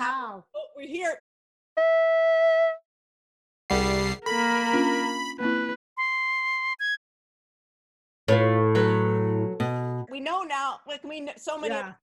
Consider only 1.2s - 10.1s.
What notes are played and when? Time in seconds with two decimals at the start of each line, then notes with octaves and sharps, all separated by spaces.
1.78 E5
3.70 C2 G3 G#4 A#4 F#5 C7
4.26 A#3 A4 A#4 B5
4.73 C#4 D4 F4
5.40 A#3 C4 E4 B4
5.97 C6
6.80 G#6
8.28 A2 F4 B4 C#5
8.75 F#3 A4 B4
9.60 B2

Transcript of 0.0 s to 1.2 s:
How? We're here.